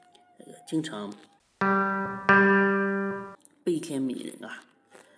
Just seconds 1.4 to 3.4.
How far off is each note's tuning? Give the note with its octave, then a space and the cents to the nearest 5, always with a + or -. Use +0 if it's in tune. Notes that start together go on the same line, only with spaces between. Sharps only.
G3 -10
G3 +5